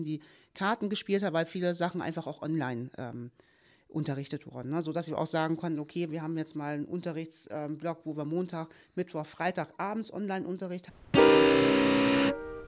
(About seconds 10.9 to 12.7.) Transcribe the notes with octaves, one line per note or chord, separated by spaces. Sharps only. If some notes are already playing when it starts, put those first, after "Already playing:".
C#4 D#4 G4 A#4 B4